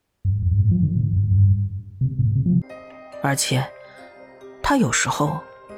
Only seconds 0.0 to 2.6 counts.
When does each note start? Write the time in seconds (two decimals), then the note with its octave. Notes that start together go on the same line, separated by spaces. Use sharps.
0.25 G2
0.42 F2
0.51 G2
0.60 A2
0.71 F3
0.83 D3
0.95 A2
1.13 G2
1.31 G2
2.01 C3
2.19 A2
2.36 C3
2.46 F3